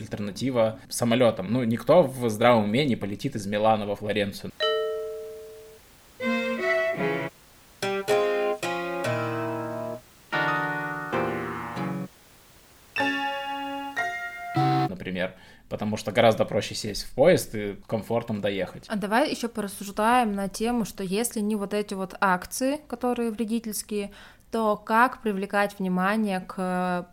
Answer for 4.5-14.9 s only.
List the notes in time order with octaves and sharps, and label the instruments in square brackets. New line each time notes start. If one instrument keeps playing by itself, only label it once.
[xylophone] A4 D#5
[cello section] A#3 C5
F#4 E5
C#3 E3 F3
[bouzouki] G3
G#3 C4 E4 F4
F3 C#4
A#2 D#3 E4
[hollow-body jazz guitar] D3 E3 D#5 [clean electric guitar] D4 F#4 A#4
[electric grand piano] D#6
[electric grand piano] E2 A#2 [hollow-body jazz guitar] G4 C5
[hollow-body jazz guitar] C#3 E3 F#3
[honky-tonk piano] C#4 A6 E7
F5 A#6
[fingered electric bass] C#3 [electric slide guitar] E4 G4 [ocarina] F#5